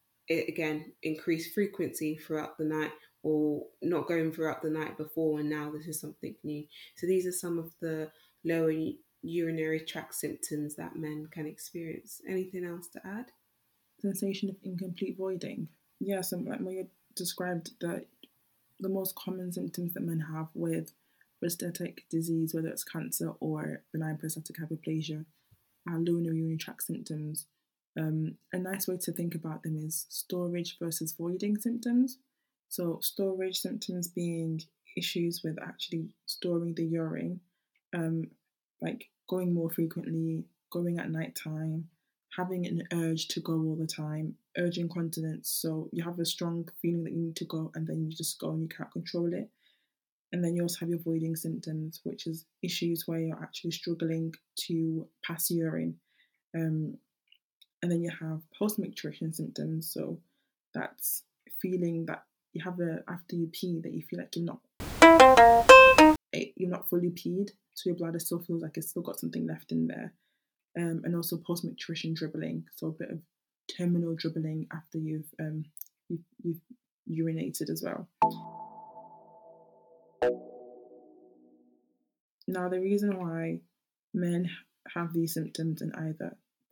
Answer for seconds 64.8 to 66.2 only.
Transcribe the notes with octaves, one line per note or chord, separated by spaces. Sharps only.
E4
C4
A#3
C5
D#4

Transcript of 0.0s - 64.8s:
it again increased frequency throughout the night or not going throughout the night before and now this is something new. So these are some of the lower urinary tract symptoms that men can experience. Anything else to add? Sensation of incomplete voiding. Yeah, so like you described that the most common symptoms that men have with prostatic disease, whether it's cancer or benign prostatic hyperplasia, are lower urinary tract symptoms. Um, a nice way to think about them is storage versus voiding symptoms. So, storage symptoms being issues with actually storing the urine, um, like going more frequently, going at night time, having an urge to go all the time, urge incontinence. So you have a strong feeling that you need to go and then you just go and you can't control it. And then you also have your voiding symptoms, which is issues where you're actually struggling to pass urine. Um, and then you have post micturition symptoms. So that's feeling that you have a after you pee that you feel like you're not